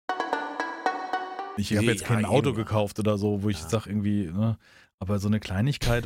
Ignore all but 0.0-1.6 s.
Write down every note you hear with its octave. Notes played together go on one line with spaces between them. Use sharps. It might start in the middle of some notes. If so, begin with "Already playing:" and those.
F#4
E4
D4
E4
F#4
F#4
G4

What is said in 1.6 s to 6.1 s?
Ich habe jetzt kein ja, Auto eben. gekauft oder so, wo ich Ja. sage irgendwie, ne, aber so eine Kleinigkeit.